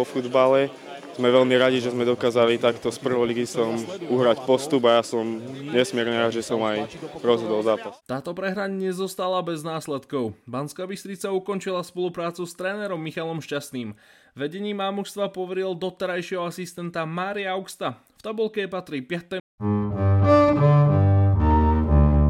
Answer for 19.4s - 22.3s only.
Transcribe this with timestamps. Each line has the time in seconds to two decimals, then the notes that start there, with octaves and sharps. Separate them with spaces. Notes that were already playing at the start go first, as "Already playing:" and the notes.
19.61 G#2
19.94 G2
20.25 D4
20.57 D3
20.90 G2
21.37 D#2
21.88 D2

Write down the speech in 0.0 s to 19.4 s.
futbale. Sme veľmi radi, že sme dokázali takto z prvou ligy som uhrať postup a ja som nesmierne rád, že som aj rozhodol zápas. Táto prehra nezostala bez následkov. Banská Bystrica ukončila spoluprácu s trénerom Michalom Šťastným. Vedení mámužstva poveril doterajšieho asistenta Mária Augusta. V tabulke patrí 5.